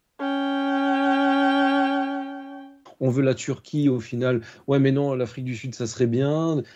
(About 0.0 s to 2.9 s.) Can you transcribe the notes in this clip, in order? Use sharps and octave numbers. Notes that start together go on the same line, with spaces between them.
C#4 G5